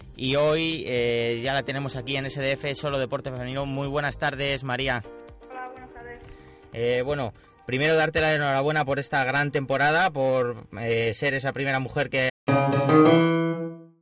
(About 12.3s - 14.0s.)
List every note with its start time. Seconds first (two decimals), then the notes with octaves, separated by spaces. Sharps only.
12.48 C#3
12.72 C#3
12.89 D#3
13.05 E3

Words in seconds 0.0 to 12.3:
y hoy eh, ya la tenemos aquí en SDF, Solo Deporte Femenino. Muy buenas tardes, María. Hola, buenas tardes. bueno, Primero, darte la enhorabuena por esta gran temporada, por eh, ser esa primera mujer que